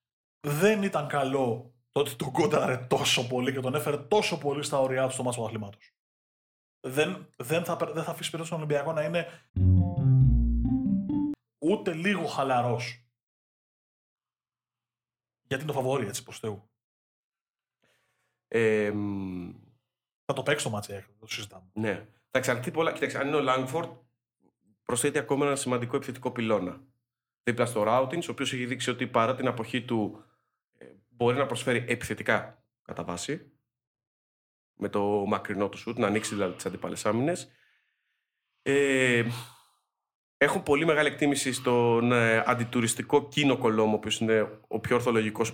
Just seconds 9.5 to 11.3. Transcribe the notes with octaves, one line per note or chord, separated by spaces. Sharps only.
F#2
F3
C3
A#1
C4
G3
D4